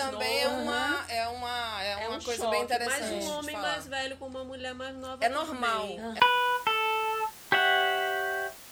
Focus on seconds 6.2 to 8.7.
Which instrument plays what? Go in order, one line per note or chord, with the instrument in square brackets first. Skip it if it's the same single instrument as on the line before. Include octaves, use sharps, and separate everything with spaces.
[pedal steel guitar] B4
A4
G4 C#5 E5 F#5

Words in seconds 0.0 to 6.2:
também novo, é uma, é uma, é é uma um coisa choque, bem interessante. Mas um homem falar. mais velho com uma mulher mais nova É normal, também.